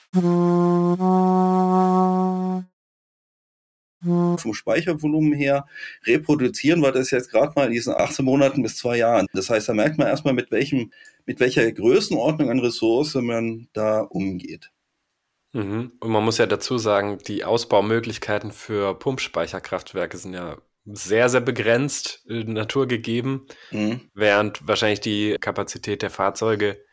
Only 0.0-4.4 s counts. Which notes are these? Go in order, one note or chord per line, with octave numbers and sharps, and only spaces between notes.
F#3
F3
F#3
F3